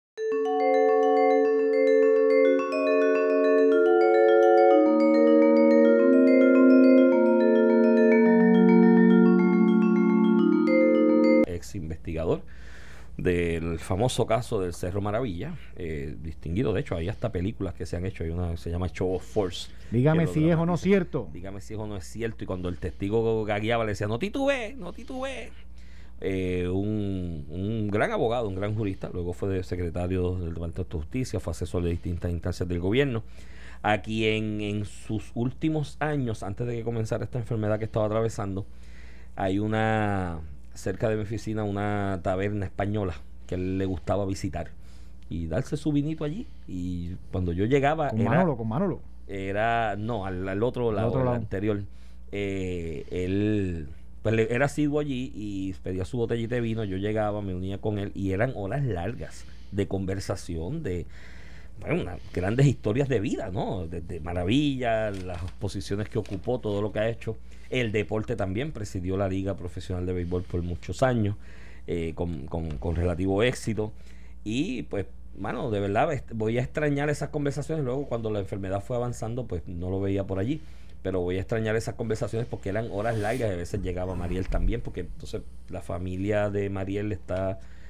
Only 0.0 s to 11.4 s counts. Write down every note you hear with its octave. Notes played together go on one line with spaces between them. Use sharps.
A4
C#4
F#5
C5
A4
C#4
F#5
C5
A4
C#4
C#4
C5
A4
C#4
C#4
C5
F#4
C#4
D#5
A4
F#4
C#4
D#5
A4
A4
F4
F#5
C#5
A4
F4
F#5
C#5
D#4
A#3
C#5
A#4
D#4
A#3
C#5
A#4
F4
C4
D#5
C5
F4
C4
D#5
C5
F4
A#3
D#5
A4
F4
A#3
D#5
A4
A#3
F#3
F#3
F4
A#3
F#3
F#3
F4
C#4
A3
A3
F4
C#4
A3
A3
F4
D#4
A#3
C5
A4
D#4
A#3
C5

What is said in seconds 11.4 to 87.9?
ex investigador del famoso caso del Cerro Maravilla, eh, distinguido, de hecho, hay hasta películas que se han hecho, hay una se llama Show of Force. Dígame si es o no cierto. Dígame si es o no es cierto. Y cuando el testigo gagueaba le decía, no titube, no titube. Eh, un, un, gran abogado, un gran jurista, luego fue secretario del Departamento de Justicia, fue asesor de distintas instancias del gobierno, a quien en sus últimos años, antes de que comenzara esta enfermedad que estaba atravesando, hay una cerca de mi oficina una taberna española que él le gustaba visitar y darse su vinito allí. Y cuando yo llegaba. Con Manolo, con Manolo. Era, no, al, otro lado, al, anterior. Eh, él pues le- era asiduo allí y pedía su botellita de vino, yo llegaba, me unía con él y eran horas largas de conversación, de bueno, unas grandes historias de vida, ¿no? De, de maravilla, las posiciones que ocupó, todo lo que ha hecho. El deporte también, presidió la Liga Profesional de Béisbol por muchos años, eh, con, con- con relativo éxito. Y pues, mano, de verdad voy a extrañar esas conversaciones. Luego, cuando la enfermedad fue avanzando, pues no lo veía por allí. Pero voy a extrañar esas conversaciones porque eran horas largas a veces llegaba Mariel también, porque entonces la familia de Mariel está